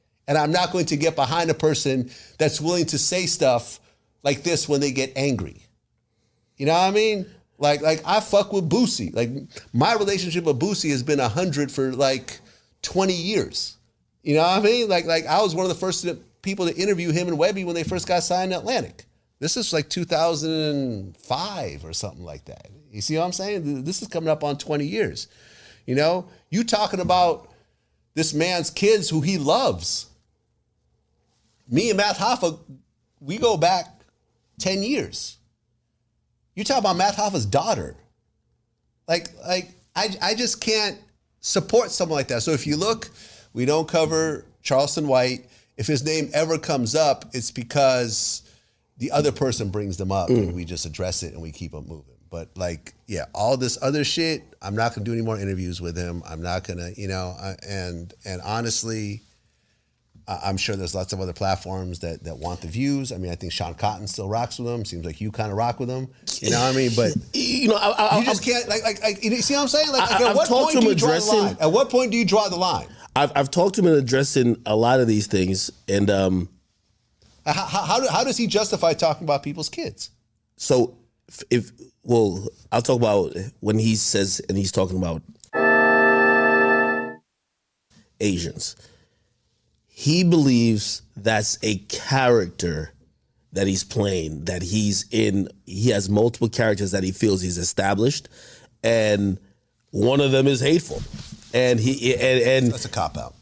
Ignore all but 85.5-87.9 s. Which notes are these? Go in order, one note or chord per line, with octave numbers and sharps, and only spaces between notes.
C3 D#3 A#3 G4 E5 A5